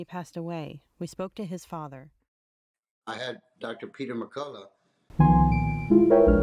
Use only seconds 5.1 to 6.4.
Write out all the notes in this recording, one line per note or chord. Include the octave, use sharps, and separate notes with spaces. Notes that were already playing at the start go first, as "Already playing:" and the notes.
C2 D#3 F3 B3 G#5 C6
A#2 D7
G#3 E4 F4
A#4 B4 C#5 E5 G5 G#5
A#1 G#3 D4 C#5 F6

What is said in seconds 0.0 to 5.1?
passed away. We spoke to his father. I had Dr. Peter McCullough